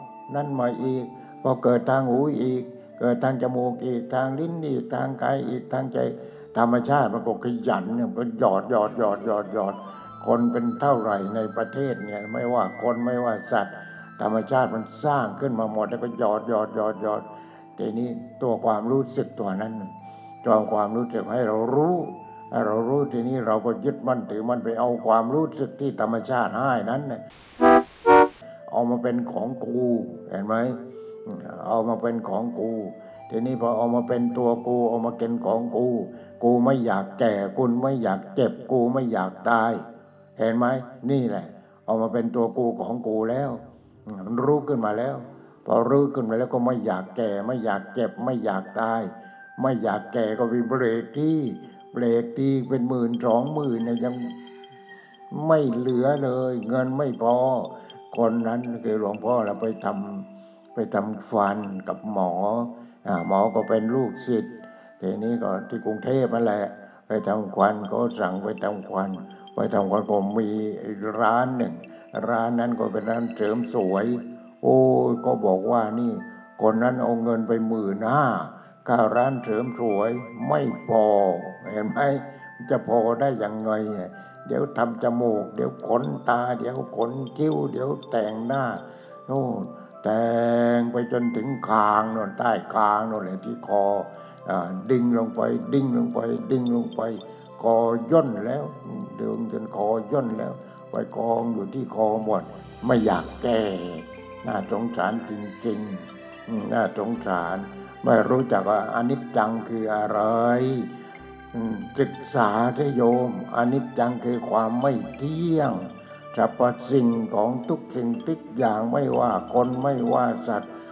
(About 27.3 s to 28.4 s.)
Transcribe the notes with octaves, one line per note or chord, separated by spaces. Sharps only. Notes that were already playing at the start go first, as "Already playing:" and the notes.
B3 E4 G4
D4 F#4 A#4